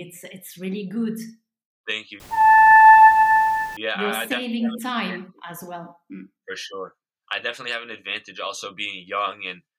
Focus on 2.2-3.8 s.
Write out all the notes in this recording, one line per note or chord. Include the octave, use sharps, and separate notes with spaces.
A5